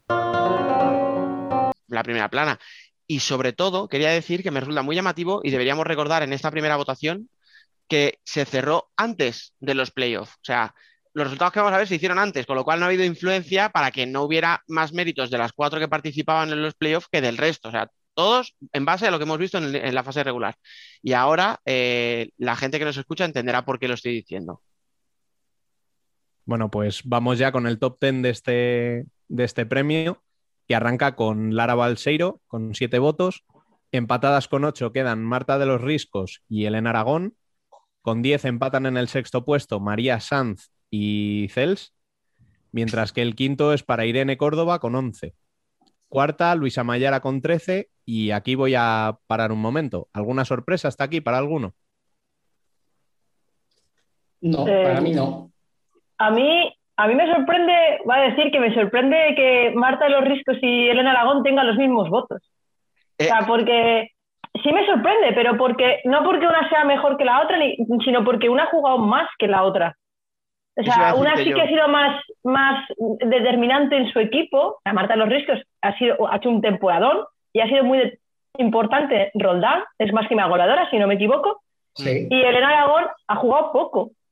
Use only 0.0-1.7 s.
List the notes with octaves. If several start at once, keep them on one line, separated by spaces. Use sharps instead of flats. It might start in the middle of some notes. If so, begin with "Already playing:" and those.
A#2 F4
F4
F#3
C#4
C4
A#2 C#4
F#3
A#2 C4